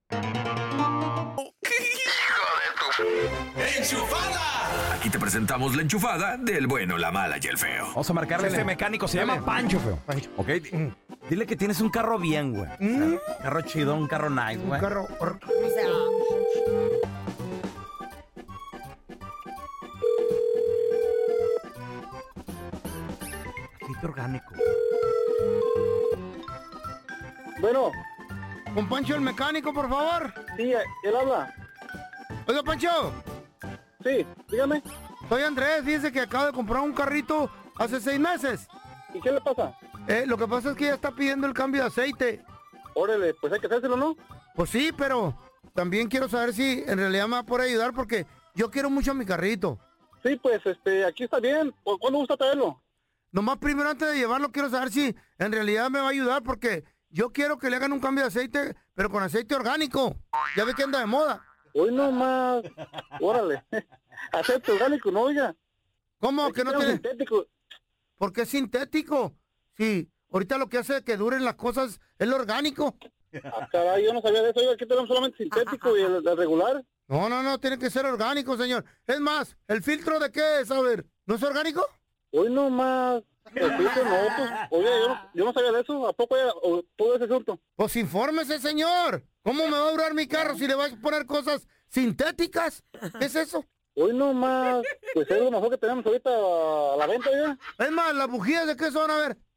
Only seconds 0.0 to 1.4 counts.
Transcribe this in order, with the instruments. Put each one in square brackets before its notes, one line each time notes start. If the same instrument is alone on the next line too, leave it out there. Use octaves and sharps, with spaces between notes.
[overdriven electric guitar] G#2 [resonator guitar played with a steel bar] A#3
[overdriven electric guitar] A2 [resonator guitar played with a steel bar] B3
[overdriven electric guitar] A#2 [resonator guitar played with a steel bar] B3
[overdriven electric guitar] A#2 [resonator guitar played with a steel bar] A#3
[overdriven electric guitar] A#2 [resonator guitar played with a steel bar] A#3
[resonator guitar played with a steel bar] C#4
D4
D#4
E4